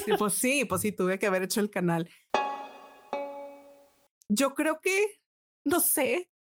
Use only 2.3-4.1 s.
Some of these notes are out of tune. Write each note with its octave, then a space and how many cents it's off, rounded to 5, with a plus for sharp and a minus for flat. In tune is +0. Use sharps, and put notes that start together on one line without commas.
C#4 +0
C#4 +30